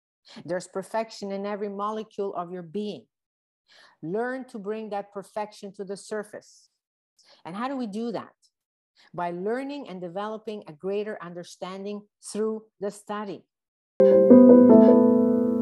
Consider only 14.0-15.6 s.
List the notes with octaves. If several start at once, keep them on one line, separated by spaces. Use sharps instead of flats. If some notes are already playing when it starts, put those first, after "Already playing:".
Already playing: G3 C5
C5
B3 C5
B4
A3 A4
B4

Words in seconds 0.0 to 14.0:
There's perfection in every molecule of your being. Learn to bring that perfection to the surface. And how do we do that? by learning and developing a greater understanding through the study.